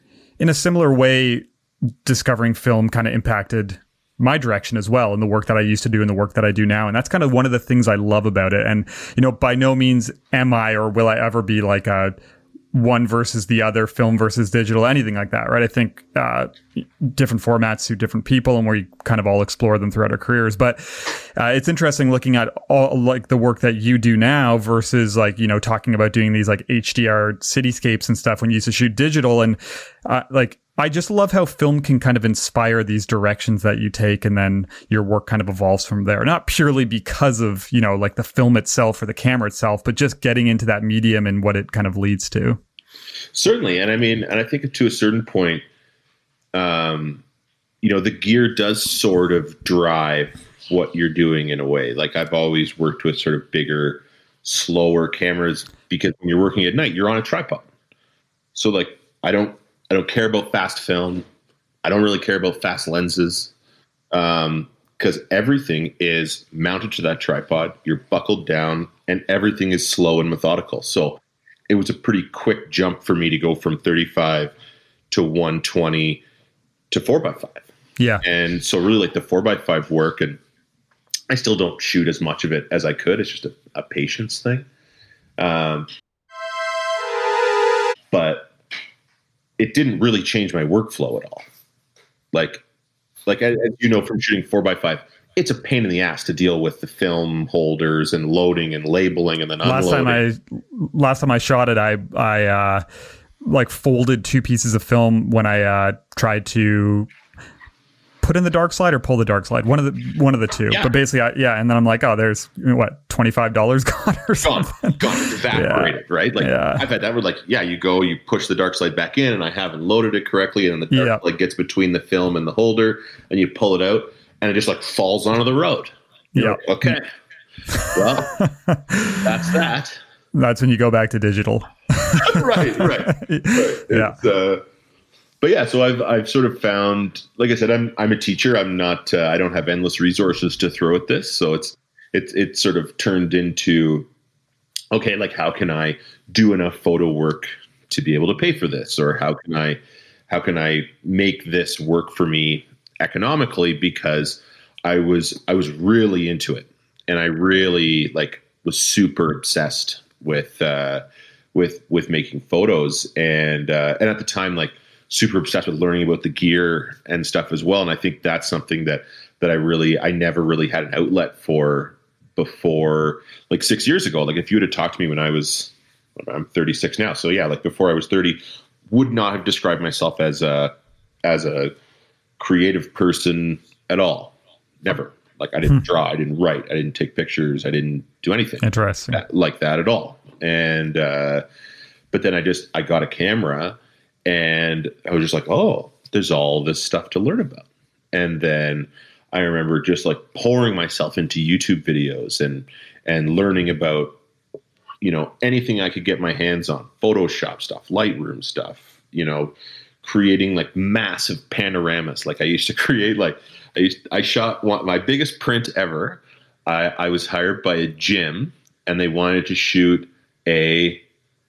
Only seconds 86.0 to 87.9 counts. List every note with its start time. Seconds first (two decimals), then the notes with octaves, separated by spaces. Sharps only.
86.28 E5 C6 G6
86.94 G#4 A#4 B4 A5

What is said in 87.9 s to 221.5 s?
but it didn't really change my workflow at all. Like, like as you know from shooting four by five, it's a pain in the ass to deal with the film holders and loading and labeling and then last unloading. time I last time I shot it, I I uh, like folded two pieces of film when I uh, tried to put in the dark slide or pull the dark slide. One of the one of the two. Yeah. But basically, I, yeah. And then I'm like, oh, there's what twenty five dollars gone or something. Gone, gone evaporated, yeah. right? Like yeah. I've had that where like, yeah, you go, you push the dark slide back in, and I haven't loaded it correctly, and then the dark slide gets between the film and the holder, and you pull it out, and it just like falls onto the road. Yeah. Like, okay. well, that's that. That's when you go back to digital. right, right, right. Yeah. Uh, but yeah, so I've I've sort of found, like I said, I'm I'm a teacher. I'm not. Uh, I don't have endless resources to throw at this, so it's it's it's sort of turned into, okay, like how can I do enough photo work to be able to pay for this, or how can I how can I make this work for me economically because I was I was really into it, and I really like was super obsessed with uh, with with making photos, and uh, and at the time like super obsessed with learning about the gear and stuff as well. And I think that's something that that I really I never really had an outlet for before like six years ago. Like if you would have talked to me when I was I'm 36 now, so yeah, like before I was 30, would not have described myself as a as a creative person at all. Never. Like I didn't hmm. draw, I didn't write, I didn't take pictures, I didn't do anything. Interesting. Like that at all. And uh, but then I just I got a camera and I was just like, oh, there's all this stuff to learn about. And then I remember just like pouring myself into YouTube videos and and learning about you know anything I could get my hands on, Photoshop stuff, Lightroom stuff, you know, creating like massive panoramas. Like I used to create like I used I shot one, my biggest print ever. I, I was hired by a gym and they wanted to shoot a